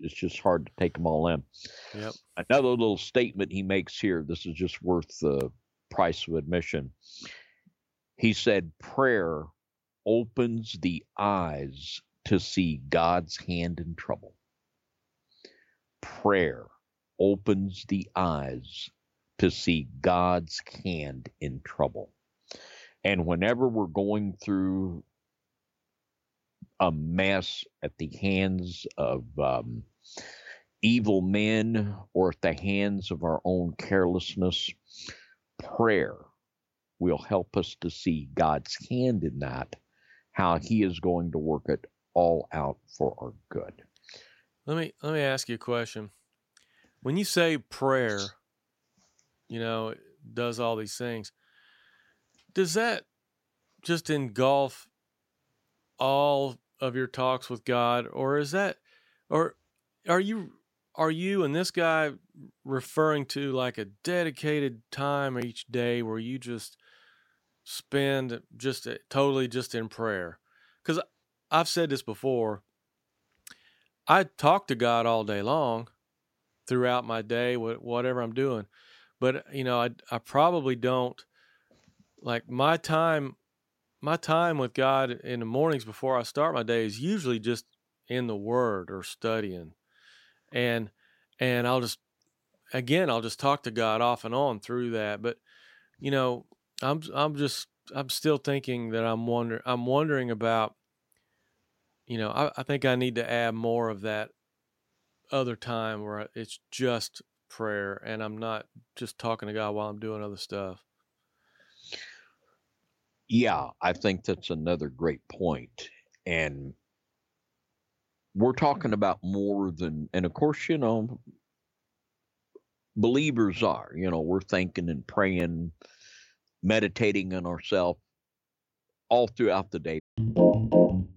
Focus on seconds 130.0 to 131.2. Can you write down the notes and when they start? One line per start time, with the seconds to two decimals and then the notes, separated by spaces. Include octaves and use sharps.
130.18 A2
130.36 F3 A3 C4 D#4
130.54 A2
130.72 F3 A3 C4 D#4
130.89 F#2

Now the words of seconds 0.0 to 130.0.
It's just hard to take them all in. Yep. Another little statement he makes here, this is just worth the price of admission. He said, Prayer opens the eyes to see God's hand in trouble. Prayer opens the eyes to see God's hand in trouble. And whenever we're going through a mess at the hands of um, evil men or at the hands of our own carelessness, prayer will help us to see God's hand in that, how He is going to work it all out for our good. Let me let me ask you a question. When you say prayer, you know, does all these things, does that just engulf all of your talks with God, or is that, or are you are you and this guy referring to like a dedicated time each day where you just spend just totally just in prayer? Because I've said this before. I talk to God all day long throughout my day, whatever I'm doing. But, you know, I, I probably don't like my time, my time with God in the mornings before I start my day is usually just in the word or studying. And, and I'll just, again, I'll just talk to God off and on through that. But, you know, I'm, I'm just, I'm still thinking that I'm wondering, I'm wondering about you know, I, I think I need to add more of that other time where it's just prayer and I'm not just talking to God while I'm doing other stuff. Yeah, I think that's another great point. And we're talking about more than, and of course, you know, believers are, you know, we're thinking and praying, meditating on ourselves all throughout the day.